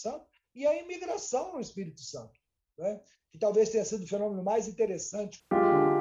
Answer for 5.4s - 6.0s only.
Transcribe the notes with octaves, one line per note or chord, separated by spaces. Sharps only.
G#3 F4 G4
D3